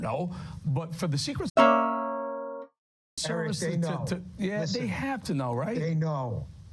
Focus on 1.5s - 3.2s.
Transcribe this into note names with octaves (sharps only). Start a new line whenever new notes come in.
A#3 C#4 E5